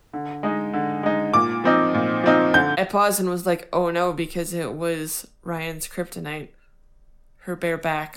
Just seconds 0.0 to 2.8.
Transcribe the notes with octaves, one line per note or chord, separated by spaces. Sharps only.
D3
G#3 D#4
D3
G#3 D#4
A#2 D6
F3 C4 D#4
A#2
F3 C4 D#4
D3 G6